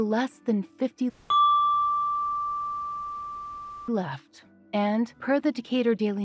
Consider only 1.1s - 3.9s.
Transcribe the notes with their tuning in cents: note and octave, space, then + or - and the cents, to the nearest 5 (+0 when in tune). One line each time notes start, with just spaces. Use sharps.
D6 -5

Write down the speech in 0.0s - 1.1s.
less than 50